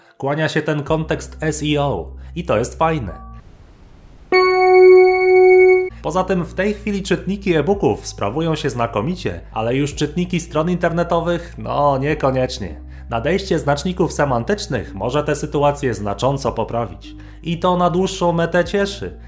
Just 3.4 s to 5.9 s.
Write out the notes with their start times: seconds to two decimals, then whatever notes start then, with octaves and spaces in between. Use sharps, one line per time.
4.32 F#4 C#7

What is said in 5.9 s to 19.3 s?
Poza tym w tej chwili czytniki e-booków sprawują się znakomicie, ale już czytniki stron internetowych no niekoniecznie. Nadejście znaczników semantycznych może tę sytuację znacząco poprawić. I to na dłuższą metę cieszy.